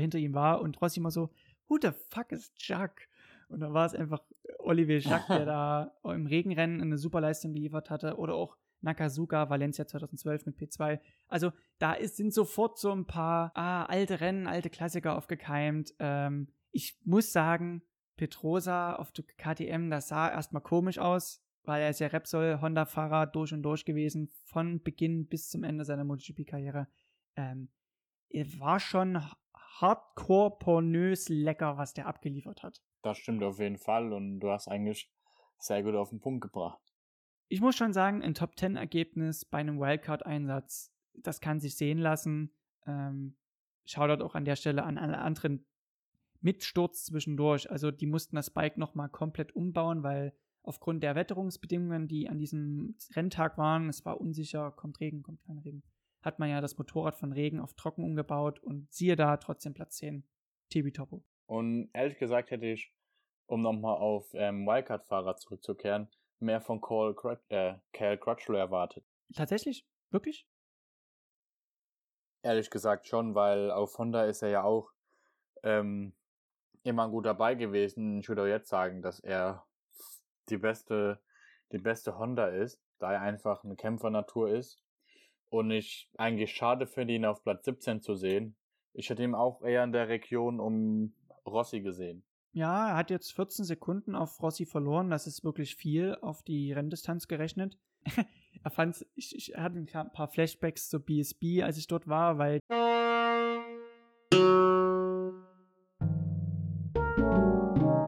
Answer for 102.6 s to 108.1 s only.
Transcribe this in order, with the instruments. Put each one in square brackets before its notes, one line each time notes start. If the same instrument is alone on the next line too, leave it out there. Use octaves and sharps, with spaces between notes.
[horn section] A#3
[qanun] F#3
[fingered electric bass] G2 D#3 F3
[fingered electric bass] D2 [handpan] A#4
[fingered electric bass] A1 [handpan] A3 C#4
[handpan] F#3 G3
[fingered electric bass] C3 D#3 G3 [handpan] C#4 D#4